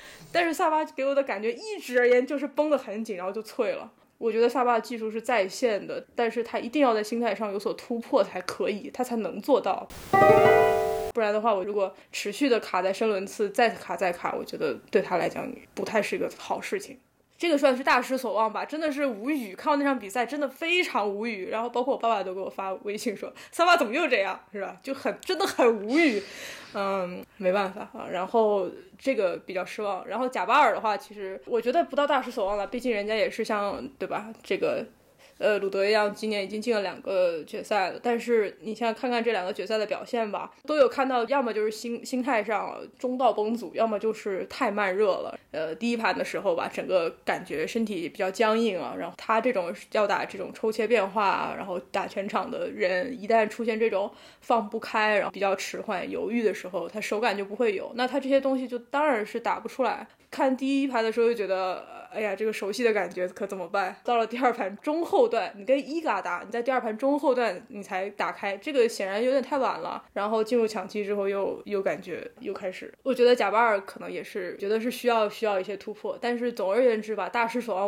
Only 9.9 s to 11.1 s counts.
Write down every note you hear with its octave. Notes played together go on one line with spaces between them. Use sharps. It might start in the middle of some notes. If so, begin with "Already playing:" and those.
G4
D#5
A4
F5
B4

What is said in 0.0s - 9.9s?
但是萨巴给我的感觉一直而言就是绷得很紧，然后就脆了。我觉得萨巴的技术是在线的，但是他一定要在心态上有所突破才可以，他才能做到。